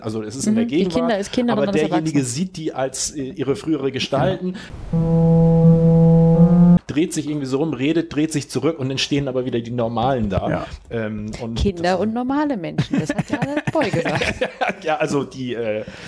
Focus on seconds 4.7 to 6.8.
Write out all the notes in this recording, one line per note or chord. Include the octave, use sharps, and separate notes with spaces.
E3
E3
F3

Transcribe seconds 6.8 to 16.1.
dreht sich irgendwie so rum, redet, dreht sich zurück und dann stehen aber wieder die Normalen da. Ja. Ähm, und Kinder und normale Menschen, das hat ja Boy gesagt. ja, also die äh,